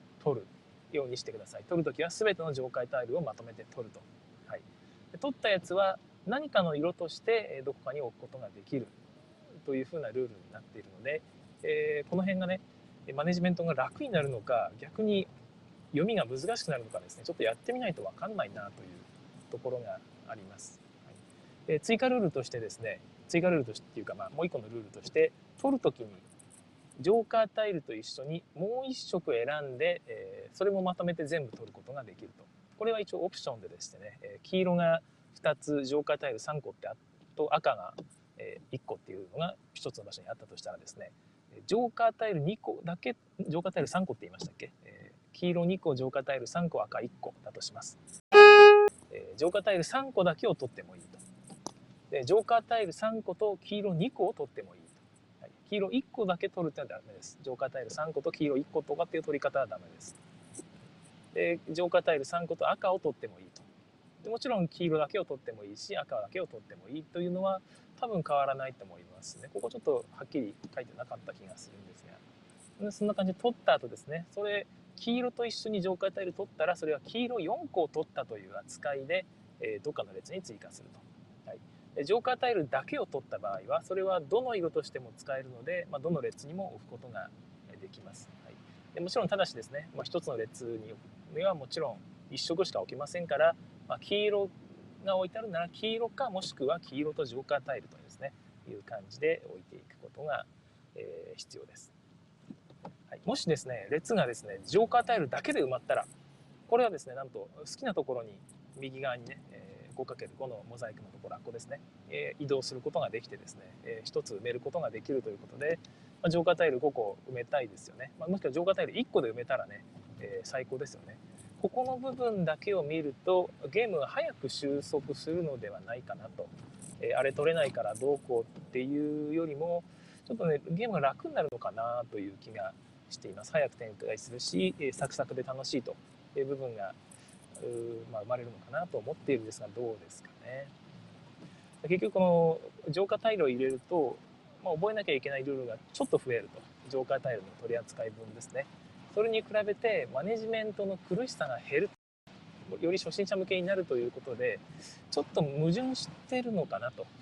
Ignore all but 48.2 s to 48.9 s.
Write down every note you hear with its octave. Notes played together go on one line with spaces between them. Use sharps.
G#4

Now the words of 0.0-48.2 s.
取るようにしてください。取る時は全てのジョーカータイルをまとめて取ると、取ったやつは何かの色としてどこかに置くことができる。というふうなルールになっているので、えーこの辺がねマネジメントが楽になるのか逆に読みが難しくなるのかですねちょっとやってみないと分かんないなというところがあります、はい。えー追加ルールとしてですね追加ルールとしてっていうか、まあ、もう一個のルールとして取る時にジョーカータイルと一緒にもう一色選んで、えーそれもまとめて全部取ることができると。これは一応オプションででしてね、えー黄色が 2つジョーカータイル3個ってあ と赤が、え1個っていうのが1つの場所にあったとしたらですね ジョーカータイル2個だけジョーカータイル3個って言いましたっけ、えー黄色2個ジョーカータイル3個赤1個だとします、